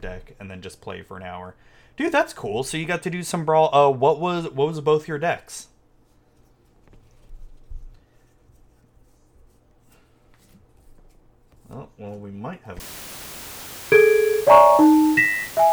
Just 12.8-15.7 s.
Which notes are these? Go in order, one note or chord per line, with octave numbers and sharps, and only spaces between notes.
G#4 A4 G#6 D7
C#5 D5 E5 G#5 A#5 C#6
D#4 A5
A#6 B6 E7
E5 G#5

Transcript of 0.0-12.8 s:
deck and then just play for an hour. Dude, that's cool. So you got to do some brawl. Uh, what was what was both your decks? Oh, well, we might have